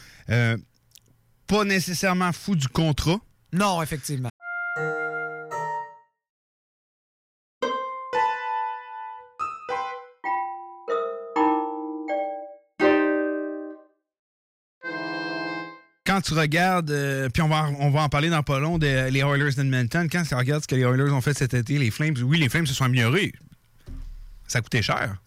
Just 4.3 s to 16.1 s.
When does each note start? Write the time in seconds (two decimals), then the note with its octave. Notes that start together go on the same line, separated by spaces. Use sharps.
4.42 F5
4.76 D#3
5.51 A4 D5 E5 A#5
7.62 C5
8.13 B4 A5 B5
9.40 D#6 E6
9.69 B4 G5 C6
10.24 F4 G5 B5
10.88 A#4 C5 E5 D#6 E6
11.36 D#4 E4 A#4 G5 B5 D6
12.08 D5 G5
12.80 D#4 G4 C5 D5
14.84 G#2 D3 E3 C5